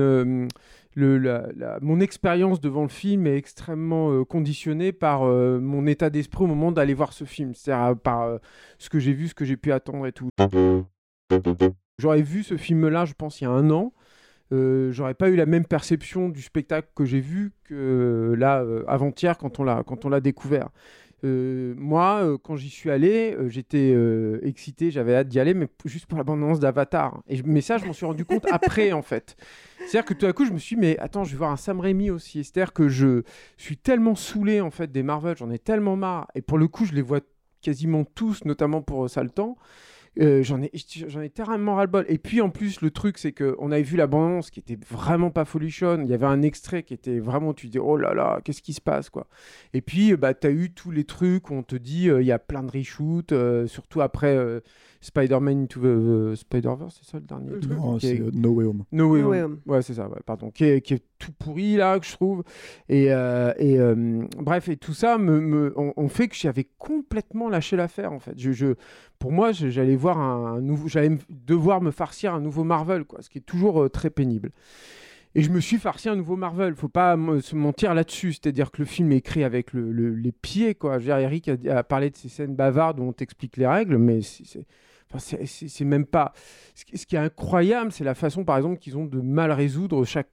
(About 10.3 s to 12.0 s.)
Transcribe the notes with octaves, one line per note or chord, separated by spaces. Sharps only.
G2
F#2
F#2
F2
F#2